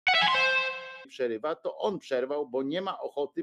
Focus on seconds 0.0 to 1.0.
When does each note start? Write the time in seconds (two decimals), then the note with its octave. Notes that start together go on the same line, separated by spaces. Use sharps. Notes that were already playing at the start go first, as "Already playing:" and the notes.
0.08 F#5
0.15 E5
0.22 G#5
0.28 C6
0.35 C5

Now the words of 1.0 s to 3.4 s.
przerywa, to on przerwał, bo nie ma ochoty